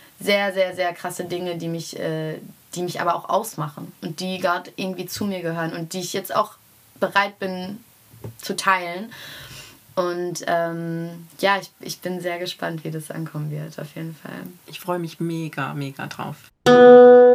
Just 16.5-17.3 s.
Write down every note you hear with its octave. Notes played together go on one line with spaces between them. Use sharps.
B3